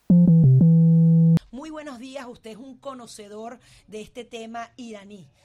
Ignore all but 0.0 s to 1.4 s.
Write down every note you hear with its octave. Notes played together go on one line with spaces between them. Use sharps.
F3
E3
C3
E3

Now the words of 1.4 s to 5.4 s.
Muy buenos días, usted es un conocedor de este tema iraní.